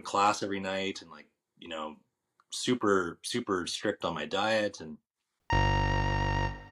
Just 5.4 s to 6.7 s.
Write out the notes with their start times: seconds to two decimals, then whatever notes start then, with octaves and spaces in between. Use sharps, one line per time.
5.50 G1 A#5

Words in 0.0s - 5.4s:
to class every night and like, you know, super, super strict on my diet and